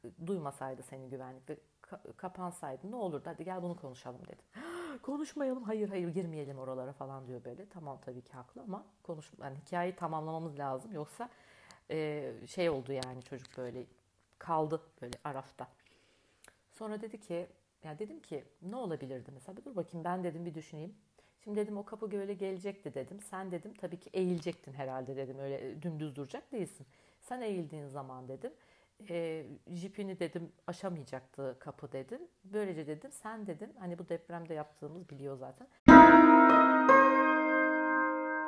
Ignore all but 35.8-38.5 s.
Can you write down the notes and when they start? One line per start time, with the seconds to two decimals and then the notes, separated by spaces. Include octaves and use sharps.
35.88 C4 D#4 E4 A#4
36.49 D#5
36.89 C5